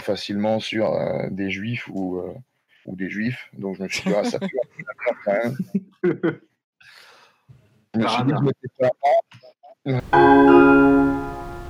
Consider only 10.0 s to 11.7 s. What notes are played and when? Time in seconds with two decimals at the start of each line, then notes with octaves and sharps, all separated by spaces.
10.13 C#3 F4 G#5 B5 C#6 G6
10.47 F4 D#6 F6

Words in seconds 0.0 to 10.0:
facilement sur euh, des juifs ou, euh, ou des juifs. Donc je me suis dit, ah, ça pue quand même. Je me suis dit je m'étais fait avoir.